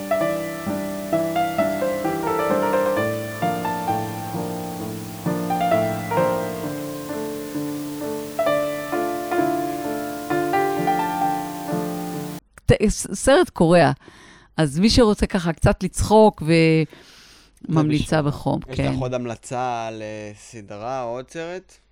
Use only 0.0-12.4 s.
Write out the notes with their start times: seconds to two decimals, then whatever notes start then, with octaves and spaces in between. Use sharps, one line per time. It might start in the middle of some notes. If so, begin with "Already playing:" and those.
Already playing: G3 D4 D5
0.11 E5
0.21 E3 D5
0.66 G3 D4
1.12 E3 E5
1.36 F5
1.58 G3 D4 E5
1.81 C5
2.04 E3 G4
2.23 A#4
2.27 A4
2.39 D5
2.50 G3 D4 C5
2.62 A#4
2.73 C5
2.86 C5
2.96 A2 D5
3.42 F3 A#3 D4 F5
3.65 A5
3.88 A2 G5
4.34 F3 A#3 D4
4.80 A2
5.26 F3 A#3 D4
5.50 G5
5.61 F5
5.71 A2 E5
6.11 A#4
6.17 F3 A#3 D4 C5
6.63 D3
7.09 A3 D4
7.55 D3
8.01 A3 D4
8.39 E5
8.46 D3 D5
8.92 A3 D4 F4
9.31 F4
9.38 D3 E4
9.84 A3 D4
10.30 D3 F4
10.53 G4
10.76 F3 A3 D4
10.87 G5
10.99 A5
11.21 D3 G5
11.68 F3 A3 D4
12.14 D3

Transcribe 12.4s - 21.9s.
ת- סרט קורע. אז מי שרוצה ככה קצת לצחוק וממליצה בחום, יש כן. לך עוד המלצה לסדרה או עוד סרט?